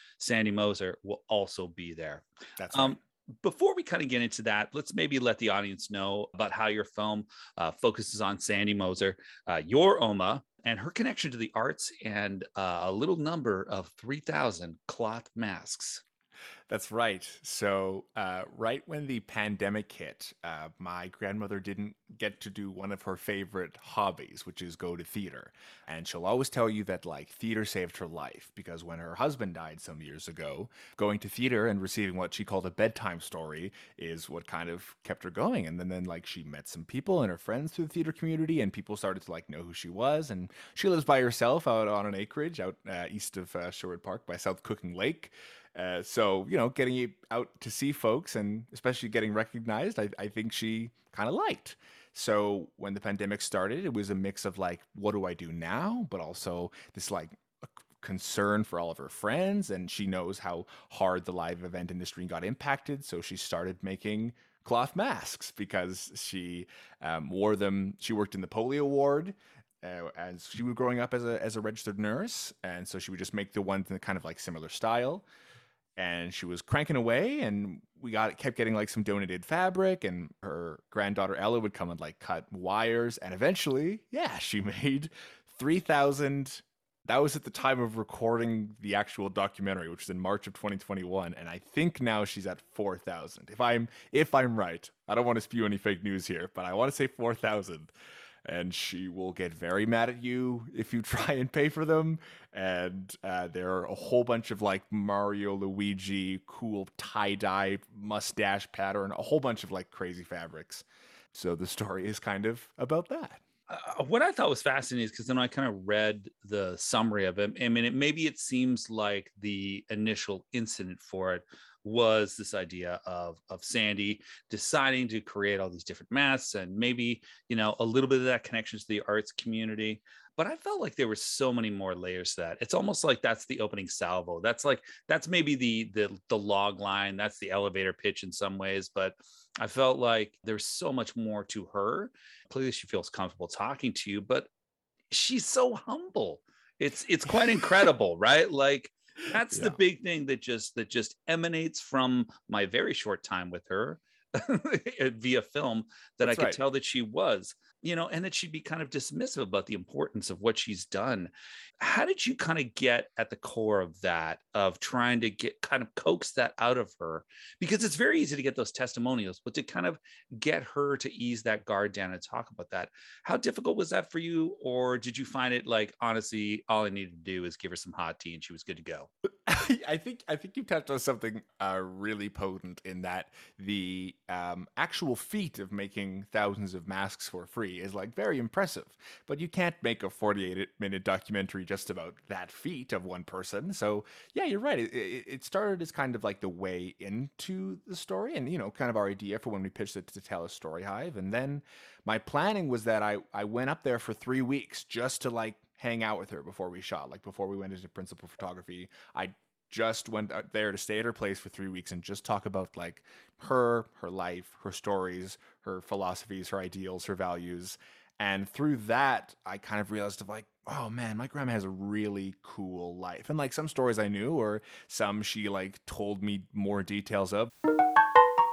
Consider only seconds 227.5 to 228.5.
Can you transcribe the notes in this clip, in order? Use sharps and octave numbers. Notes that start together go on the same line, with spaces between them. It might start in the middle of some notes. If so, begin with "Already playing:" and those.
D#4 A#4
F#5
A5 C#6 G6 G#6
B4 A5 B5 C6 A#6
A#5 C#6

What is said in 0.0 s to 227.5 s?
Sandy Moser will also be there. That's right. Um, before we kind of get into that, let's maybe let the audience know about how your film uh, focuses on Sandy Moser, uh, your Oma, and her connection to the arts, and uh, a little number of 3,000 cloth masks. That's right. So, uh, right when the pandemic hit, uh, my grandmother didn't get to do one of her favorite hobbies, which is go to theater. And she'll always tell you that, like, theater saved her life because when her husband died some years ago, going to theater and receiving what she called a bedtime story is what kind of kept her going. And then, then like, she met some people and her friends through the theater community, and people started to, like, know who she was. And she lives by herself out on an acreage out uh, east of uh, Sherwood Park by South Cooking Lake. Uh, so you know, getting out to see folks and especially getting recognized, I, I think she kind of liked. So when the pandemic started, it was a mix of like, what do I do now? But also this like concern for all of her friends. And she knows how hard the live event industry got impacted. So she started making cloth masks because she um, wore them. She worked in the polio ward. Uh, as she was growing up as a as a registered nurse, and so she would just make the ones in kind of like similar style and she was cranking away and we got kept getting like some donated fabric and her granddaughter Ella would come and like cut wires and eventually yeah she made 3000 that was at the time of recording the actual documentary which was in March of 2021 and I think now she's at 4000 if I'm if I'm right I don't want to spew any fake news here but I want to say 4000 and she will get very mad at you if you try and pay for them. And uh, there are a whole bunch of like Mario, Luigi, cool tie dye mustache pattern, a whole bunch of like crazy fabrics. So the story is kind of about that. Uh, what I thought was fascinating is because then I kind of read the summary of it. I mean, it, maybe it seems like the initial incident for it was this idea of of Sandy deciding to create all these different masks and maybe you know a little bit of that connection to the arts community but I felt like there were so many more layers to that. It's almost like that's the opening salvo. That's like that's maybe the the the log line. That's the elevator pitch in some ways. But I felt like there's so much more to her. Clearly, she feels comfortable talking to you, but she's so humble. It's it's quite incredible, right? Like that's yeah. the big thing that just that just emanates from my very short time with her via film that That's I could right. tell that she was, you know, and that she'd be kind of dismissive about the importance of what she's done. How did you kind of get at the core of that, of trying to get kind of coax that out of her? Because it's very easy to get those testimonials, but to kind of get her to ease that guard down and talk about that, how difficult was that for you? Or did you find it like, honestly, all I needed to do is give her some hot tea and she was good to go? I think I think you touched on something uh, really potent in that the um, actual feat of making thousands of masks for free is like very impressive. But you can't make a 48 minute documentary just about that feat of one person. So yeah, you're right. It, it, started as kind of like the way into the story, and you know, kind of our idea for when we pitched it to Telus Storyhive. And then my planning was that I I went up there for three weeks just to like hang out with her before we shot, like before we went into principal photography. I just went out there to stay at her place for three weeks and just talk about like her, her life, her stories, her philosophies, her ideals, her values. And through that, I kind of realized of like, oh man, my grandma has a really cool life. And like some stories I knew, or some she like told me more details of